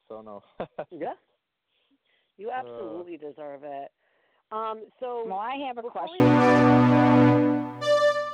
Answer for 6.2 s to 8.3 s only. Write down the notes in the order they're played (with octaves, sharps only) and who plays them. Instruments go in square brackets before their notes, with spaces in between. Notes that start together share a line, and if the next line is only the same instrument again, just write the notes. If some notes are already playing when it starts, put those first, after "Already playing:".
Already playing: [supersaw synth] B2 B3 D4
D5
D5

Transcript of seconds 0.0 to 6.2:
So no. Yeah. You Uh, absolutely deserve it. Um, so Well, I have a before question.